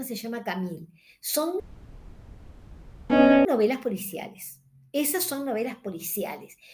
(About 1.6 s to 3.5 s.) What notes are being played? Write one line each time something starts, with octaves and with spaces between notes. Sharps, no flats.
B3 C#4 D4 D#5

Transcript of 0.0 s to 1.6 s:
se llama Camille. Son